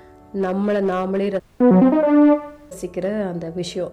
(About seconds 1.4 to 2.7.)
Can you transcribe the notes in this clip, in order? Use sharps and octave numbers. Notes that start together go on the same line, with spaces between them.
B3
F#3
C4
D#4
D4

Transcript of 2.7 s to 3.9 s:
ரசிக்கிற அந்த விஷயம்.